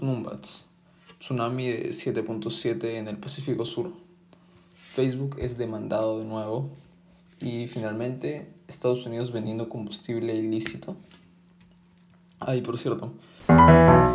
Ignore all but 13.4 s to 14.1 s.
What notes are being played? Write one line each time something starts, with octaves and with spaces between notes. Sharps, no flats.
E2
B5
E3
B1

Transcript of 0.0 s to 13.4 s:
Numbats? Tsunami de 7.7 en el Pacífico Sur. Facebook es demandado de nuevo. Y finalmente, Estados Unidos vendiendo combustible ilícito. Ay, por cierto,